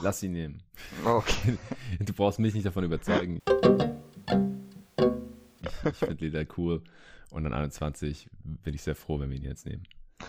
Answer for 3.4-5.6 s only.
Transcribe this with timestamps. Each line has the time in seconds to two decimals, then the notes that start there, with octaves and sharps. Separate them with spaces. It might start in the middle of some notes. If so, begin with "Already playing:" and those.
3.47 G4 C5
3.63 C2 F2 G#2 B2 C4 G4
3.80 D3 A#3
4.28 C2 F5 A5
4.99 D2 B2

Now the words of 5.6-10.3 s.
Ich, ich finde Liddell cool. Und an 21 bin ich sehr froh, wenn wir ihn jetzt nehmen.